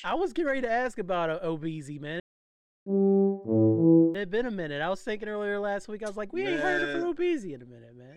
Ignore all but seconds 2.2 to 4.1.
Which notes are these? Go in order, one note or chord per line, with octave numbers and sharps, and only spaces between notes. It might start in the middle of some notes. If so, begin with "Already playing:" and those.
G3
A2
E3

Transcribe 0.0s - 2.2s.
I was getting ready to ask about uh, Obeezy, man.